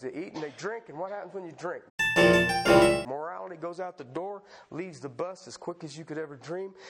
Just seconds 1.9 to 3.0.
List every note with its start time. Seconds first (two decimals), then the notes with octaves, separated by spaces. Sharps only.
1.99 A5
2.16 E2 C3 F3 A#3 A5
2.33 A5
2.49 G5
2.65 C#2 C3 E3 G3 F5
2.82 E5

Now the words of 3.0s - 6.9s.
Morality goes out the door, leaves the bus as quick as you could ever dream,